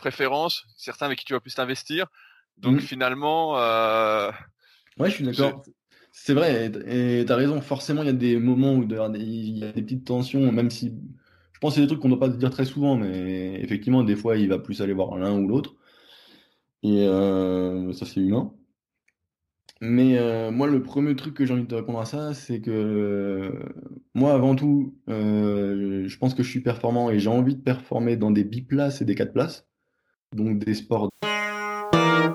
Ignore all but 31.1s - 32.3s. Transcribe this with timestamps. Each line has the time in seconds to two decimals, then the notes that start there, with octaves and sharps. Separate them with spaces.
31.22 G#3
31.93 D#3 E3 A#3 A#4 D5